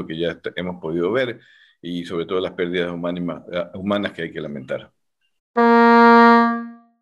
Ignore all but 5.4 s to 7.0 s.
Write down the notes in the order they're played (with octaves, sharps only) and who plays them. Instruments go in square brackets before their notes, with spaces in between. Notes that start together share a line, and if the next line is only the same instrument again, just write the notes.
[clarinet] A#3 [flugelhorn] A#4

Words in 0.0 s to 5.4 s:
de lo que ya hemos podido ver y sobre todo las pérdidas humanas, humanas que hay que lamentar.